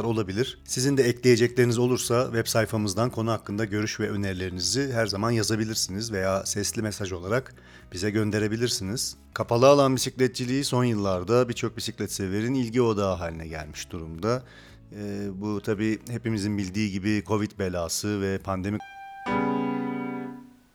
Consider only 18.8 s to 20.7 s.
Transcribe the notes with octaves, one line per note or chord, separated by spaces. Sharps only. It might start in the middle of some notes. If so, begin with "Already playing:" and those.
Already playing: G5
C#3 G3 B3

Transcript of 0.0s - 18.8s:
olabilir. Sizin de ekleyecekleriniz olursa web sayfamızdan konu hakkında görüş ve önerilerinizi her zaman yazabilirsiniz veya sesli mesaj olarak bize gönderebilirsiniz. Kapalı alan bisikletçiliği son yıllarda birçok bisiklet severin ilgi odağı haline gelmiş durumda. Ee, bu tabii hepimizin bildiği gibi Covid belası ve pandemi